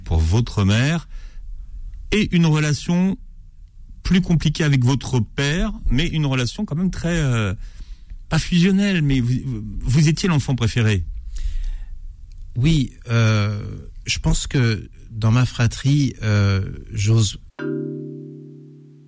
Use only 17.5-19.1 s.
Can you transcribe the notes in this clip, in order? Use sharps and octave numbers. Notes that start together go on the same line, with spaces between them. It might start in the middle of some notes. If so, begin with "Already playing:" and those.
D3 B3 C#4 D#4 F4 G4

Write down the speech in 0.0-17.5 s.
pour votre mère et une relation plus compliquée avec votre père, mais une relation quand même très pas fusionnelle, mais vous, vous étiez l'enfant préféré. Oui, je pense que dans ma fratrie, j'ose